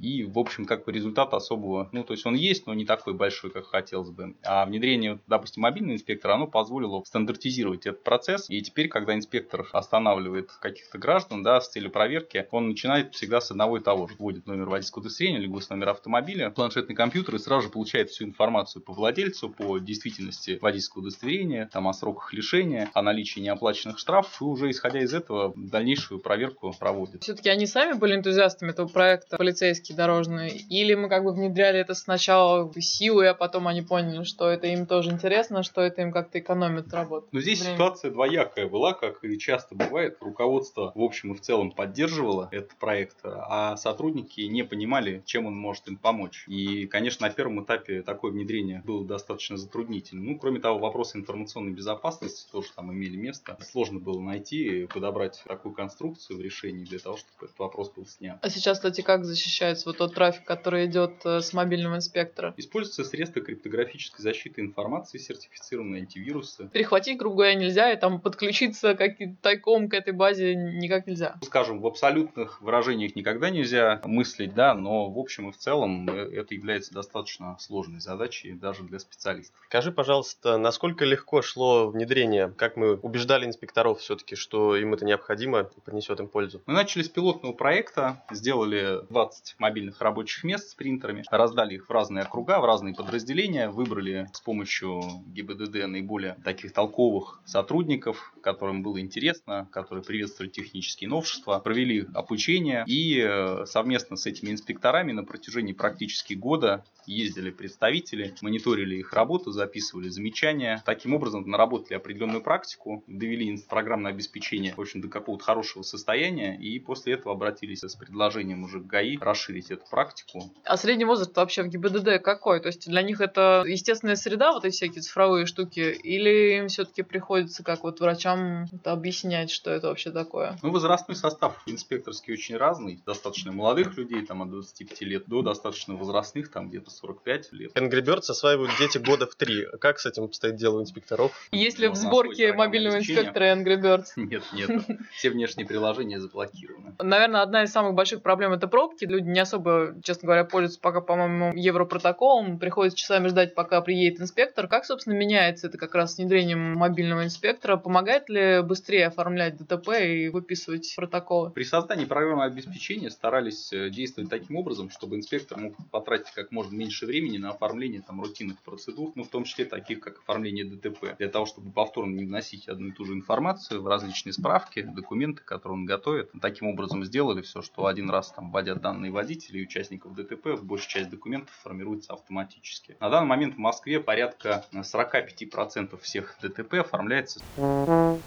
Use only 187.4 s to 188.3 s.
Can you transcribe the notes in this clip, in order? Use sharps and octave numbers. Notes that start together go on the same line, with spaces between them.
C#3
E3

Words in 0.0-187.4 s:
и, в общем, как бы результат особого ну, то есть он есть, но не такой большой, как хотелось бы. А внедрение, допустим, мобильного инспектора, оно позволило стандартизировать этот процесс. И теперь, когда инспектор останавливает каких-то граждан, да, с целью проверки, он начинает всегда с одного и того же. Вводит номер водительского удостоверения, либо с номера автомобиля, планшетный компьютер и сразу же получает всю информацию по владельцу, по действительности водительского удостоверения, там, о сроках лишения, о наличии неоплаченных штрафов, и уже исходя из этого дальнейшую проверку проводит. Все-таки они сами были энтузиастами этого проекта, полицейские дорожные, или мы как бы внедряли это сначала силой, а потом они поняли, что это им тоже интересно, что это им как-то экономит работу. Но здесь Время. ситуация двоякая была, как и часто бывает. Руководство в общем и в целом поддерживало этот проект, а сотрудники не понимали, чем он может им помочь. И, конечно, на первом этапе такое внедрение было достаточно затруднительно. Ну, кроме того, вопросы информационной безопасности тоже там имели место. Сложно было найти, подобрать такую конструкцию в решении для того, чтобы этот вопрос был снят. А сейчас, кстати, как защищается вот тот трафик, который идет э, с мобильного инспектора. Используются средства криптографической защиты информации, сертифицированные антивирусы. Перехватить, грубо говоря, нельзя, и там подключиться как тайком к этой базе никак нельзя. Скажем, в абсолютных выражениях никогда нельзя мыслить, да, но в общем и в целом э, это является достаточно сложной задачей даже для специалистов. Скажи, пожалуйста, насколько легко шло внедрение? Как мы убеждали инспекторов все-таки, что им это необходимо и принесет им пользу? Мы начали с пилотного проекта, сделали 20 мобильных рабочих мест с принтерами, раздали их в разные округа, в разные подразделения, выбрали с помощью ГИБДД наиболее таких толковых сотрудников, которым было интересно, которые приветствовали технические новшества, провели обучение и э, совместно с этими инспекторами на протяжении практически года ездили представители, мониторили их работу, записывали замечания. Таким образом, наработали определенную практику, довели программное обеспечение в общем, до какого-то хорошего состояния и после этого обратились с предложением уже к ГАИ расширить эту практику. А средний возраст вообще в ГИБДД какой? То есть для них это естественная среда, вот эти всякие цифровые штуки, или им все-таки приходится как вот врачам это объяснять, что это вообще такое? Ну, возрастной состав инспекторский очень разный. Достаточно молодых людей, там от 25 лет, до достаточно возрастных, там где-то 45 лет. Angry Birds осваивают дети года в три. Как с этим обстоит дело у инспекторов? Есть ли в сборке мобильного инспектора Angry Birds? Нет, нет. Все внешние приложения заблокированы. Наверное, одна из самых больших проблем это пробки. Люди не особо, честно говоря, пользуются пока, по-моему, европротоколом. Приходится часами ждать, пока приедет инспектор. Как, собственно, меняется это как раз с внедрением мобильного инспектора? Помогает ли быстрее оформлять ДТП и выписывать протоколы? При создании программы обеспечения старались э, действовать таким образом, чтобы инспектор мог потратить как можно меньше времени на оформление там, рутинных процедур, ну, в том числе таких, как оформление ДТП, для того, чтобы повторно не вносить одну и ту же информацию в различные справки, документы, которые он готовит. Таким образом сделали все, что один раз там вводя данные водителей и участников ДТП, большая часть документов формируется автоматически. На данный момент в Москве порядка 45% всех ДТП оформляется